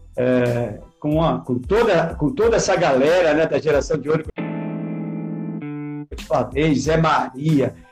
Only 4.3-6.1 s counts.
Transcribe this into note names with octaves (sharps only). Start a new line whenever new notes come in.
E3 G#3 A3 C4 D4 D#4
D3